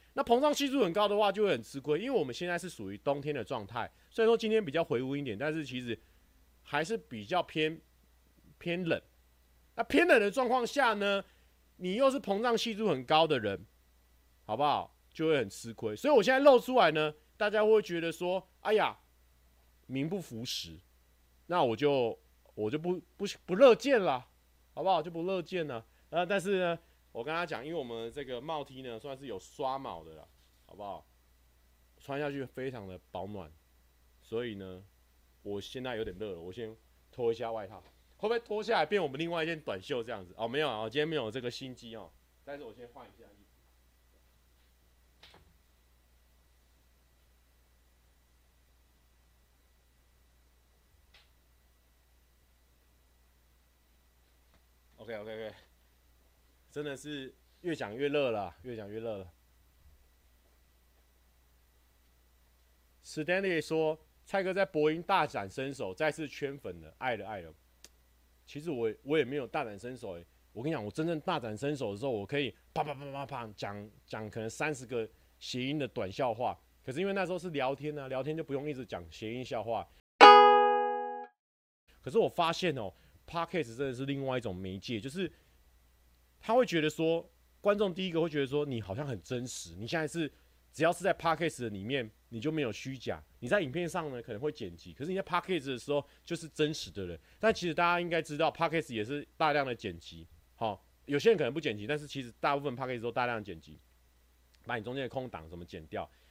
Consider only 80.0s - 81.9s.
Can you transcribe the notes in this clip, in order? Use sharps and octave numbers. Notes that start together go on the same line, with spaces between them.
B3 G#4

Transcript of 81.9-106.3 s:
可是我发现哦，Podcast 真的是另外一种媒介，就是 他会觉得说，观众第一个会觉得说你好像很真实，你现在是 只要是在 Podcast 的里面。你就没有虚假，你在影片上呢可能会剪辑，可是你在 Podcast 的时候就是真实的人。但其实大家应该知道，Podcast 也是大量的剪辑。好，有些人可能不剪辑，但是其实大部分 Podcast 都大量剪辑，把你中间的空档怎么剪掉。